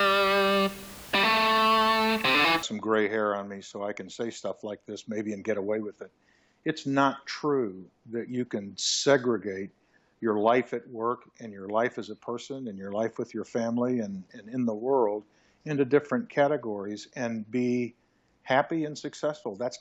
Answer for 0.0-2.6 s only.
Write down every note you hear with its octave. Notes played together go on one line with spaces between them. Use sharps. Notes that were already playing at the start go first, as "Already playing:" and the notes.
Already playing: G3
G3
A3
C3
D3
E3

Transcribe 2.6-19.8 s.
some gray hair on me, so I can say stuff like this maybe and get away with it. It's not true that you can segregate your life at work and your life as a person and your life with your family and, and in the world into different categories and be happy and successful. That's